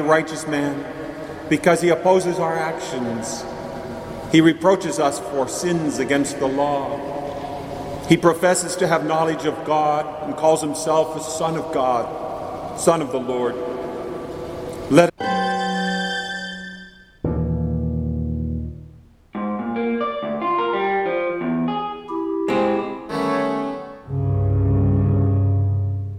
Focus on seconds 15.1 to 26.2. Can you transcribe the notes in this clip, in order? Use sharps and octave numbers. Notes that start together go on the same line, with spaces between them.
F#3 B4 C5 G5 G6 A6
D#2 A#2 E3
G#2
A#2
A#3
D5
D2
F4
A#4
G3
F3
E2
G#4
E4 G4
G#3 C4
D#3 G3 A3 B3 C#4 C#5
C2 G2 C#3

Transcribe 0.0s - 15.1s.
righteous man, because he opposes our actions. He reproaches us for sins against the law. He professes to have knowledge of God and calls himself a Son of God, Son of the Lord. Let